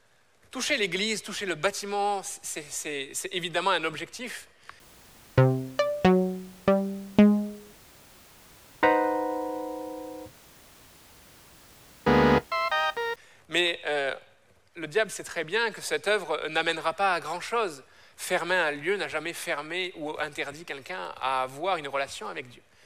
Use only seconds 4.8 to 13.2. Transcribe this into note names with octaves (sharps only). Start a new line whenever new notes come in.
C3
D5
F#3
G3
G#3
D#4 B4 C5 F#5 A#5 B5
D2 G#3 A#3 B3
E5 C6
D#5 G5 A#5
A#4